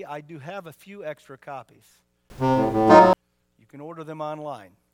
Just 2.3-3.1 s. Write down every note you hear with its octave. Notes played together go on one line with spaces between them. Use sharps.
C3
A2
A2
F#3 D#4 F4